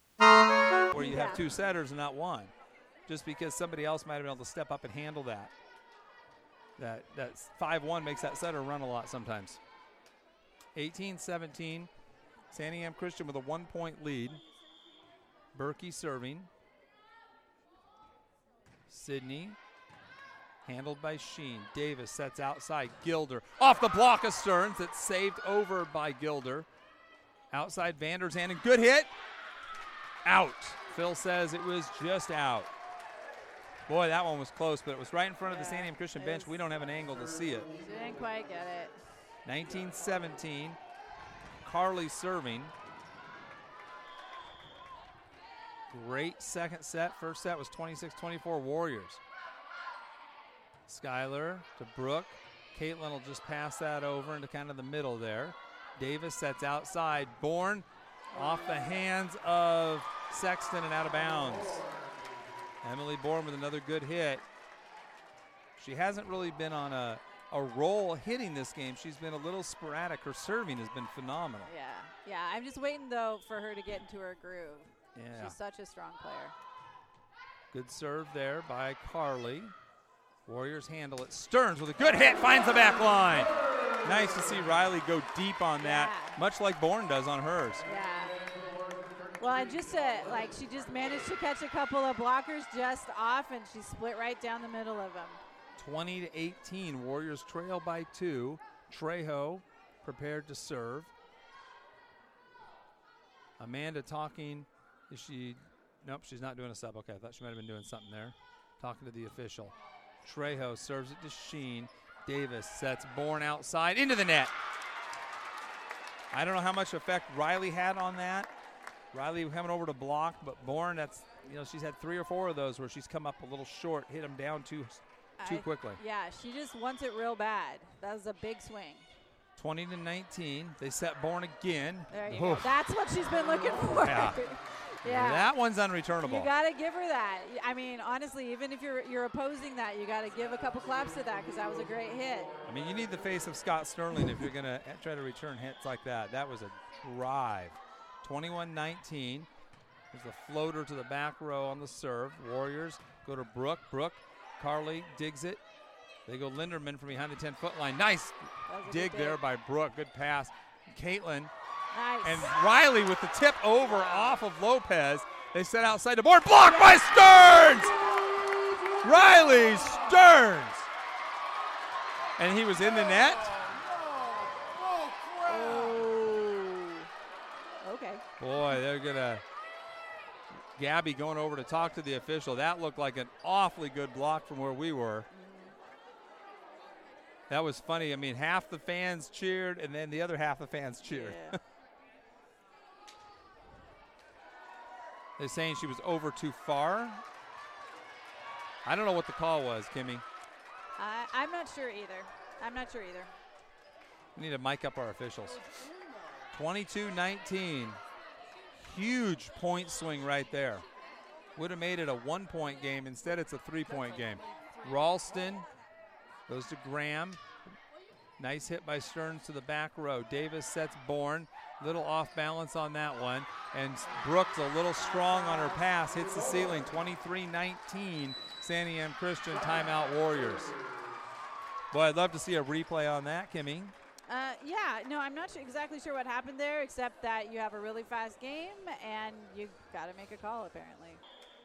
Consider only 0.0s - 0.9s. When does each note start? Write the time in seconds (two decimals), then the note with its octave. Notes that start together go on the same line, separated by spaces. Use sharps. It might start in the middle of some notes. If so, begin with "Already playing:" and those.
0.21 A3 A#5 C6 D#6 F6
0.49 C#5
0.71 F#4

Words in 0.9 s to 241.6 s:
Where you have two setters and not one. Just because somebody else might have been able to step up and handle that. That that 5 1 makes that setter run a lot sometimes. 18 17. Santiam Christian with a one point lead. Berkey serving. Sydney handled by Sheen. Davis sets outside. Gilder off the block of Stearns. It's saved over by Gilder. Outside Vander's hand and good hit. Out. Phil says it was just out. Boy, that one was close, but it was right in front of the Yeah, Santiam Christian bench. We don't have an angle to see it. Didn't quite get it. 1917. Carly serving. Great second set. First set was 26 24 Warriors. Skylar to Brooke. Caitlin will just pass that over into kind of the middle there. Davis sets outside. Bourne off the hands of Sexton and out of bounds. Emily Bourne with another good hit. She hasn't really been on a, a roll hitting this game. She's been a little sporadic. Her serving has been phenomenal. Yeah, yeah. I'm just waiting though for her to get into her groove. Yeah. She's such a strong player. Good serve there by Carly. Warriors handle it. Stearns with a good hit finds the back line. Nice to see Riley go deep on that, Yeah. much like Bourne does on hers. Yeah. Well, and just to, like she just managed to catch a couple of blockers just off, and she split right down the middle of them. 20 to 18. Warriors trail by two. Trejo prepared to serve. Amanda talking. Is she? Nope, she's not doing a sub. Okay, I thought she might have been doing something there. talking to the official. Trejo serves it to Sheen. Davis sets Bourne outside into the net. I don't know how much effect Riley had on that. Riley coming over to block, but Bourne, that's you know she's had three or four of those where she's come up a little short, hit him down too too I- quickly. Yeah, she just wants it real bad. That was a big swing. 20 to 19. They set Bourne again. There you go. That's what she's been looking for. Yeah. Yeah. That one's unreturnable. You got to give her that. I mean, honestly, even if you're you're opposing that, you got to give a couple claps to that because that was a great hit. I mean, you need the face of Scott Sterling if you're going to eh, try to return hits like that. That was a drive. 21 19. There's a floater to the back row on the serve. Warriors go to Brooke. Brooke, Carly digs it. They go Linderman from behind the 10 foot line. Nice That dig there by Brooke. Good pass. Caitlin Nice. and Riley with the tip over off of Lopez. They set outside the board. Blocked by Stearns! Riley Stearns! And he was in the net. oh. Okay. Boy, they're gonna. Gabby going over to talk to the official. That looked like an awfully good block from where we were. That was funny. I mean, half the fans cheered, and then the other half the fans cheered. Yeah. They're saying she was over too far. I don't know what the call was, Kimmy. I, I'm not sure either. I'm not sure either. We need to mic up our officials. 22 19. Huge point swing right there. Would have made it a one point game. Instead, it's a three point game. Ralston goes to Graham. Nice hit by Stearns to the back row. Davis sets Bourne. Little off balance on that one. And Brooks a little strong on her pass. Hits the ceiling. 23 19. Santiam Christian timeout Warriors. Boy, I'd love to see a replay on that, Kimmy. Uh, yeah, no, I'm not sure, exactly sure what happened there, except that you have a really fast game and you got to make a call apparently.